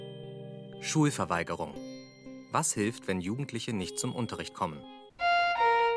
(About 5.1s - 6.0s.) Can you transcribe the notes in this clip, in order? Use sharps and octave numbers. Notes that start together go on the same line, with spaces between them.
F5
A#4 A#5